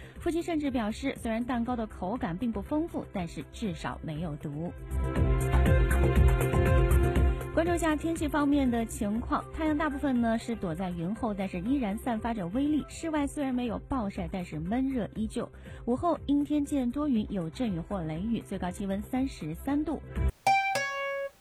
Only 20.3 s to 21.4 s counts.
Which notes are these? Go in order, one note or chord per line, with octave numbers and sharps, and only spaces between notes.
G5
C#5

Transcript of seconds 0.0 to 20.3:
夫妻甚至表示，虽然蛋糕的口感并不丰富，但是至少没有毒。关注一下天气方面的情况，太阳大部分呢是躲在云后，但是依然散发着威力。室外虽然没有暴晒，但是闷热依旧。午后阴天见多云，有阵雨或雷雨，最高气温三十三度。